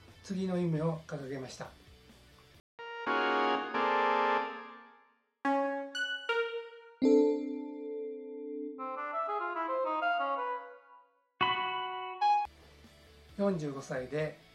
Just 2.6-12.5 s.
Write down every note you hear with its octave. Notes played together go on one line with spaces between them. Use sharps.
A#4
A#3 C#4 D#4 F4 F#4 G#4
A#3 C4 G#4 A4 D5
C#4
F#6
A#4
C4 D4 A4
C4
D4
E5
G#4
F4
E4
C5
D#4
F5
C#4
B4
F#4 B5
G#5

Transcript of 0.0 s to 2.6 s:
次の夢を掲げました。